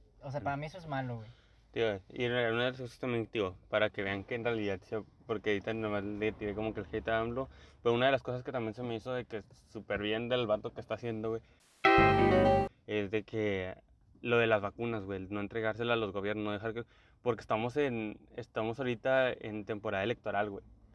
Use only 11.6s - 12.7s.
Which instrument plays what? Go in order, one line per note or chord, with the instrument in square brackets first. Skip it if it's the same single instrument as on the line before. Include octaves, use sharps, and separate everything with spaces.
[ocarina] E4 [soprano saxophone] G4 [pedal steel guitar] C5 D#5 E5
[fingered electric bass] G1 A2
[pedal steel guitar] G3 B3 D#4 [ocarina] F4
[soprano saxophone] F#4 [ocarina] C#5
[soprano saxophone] G4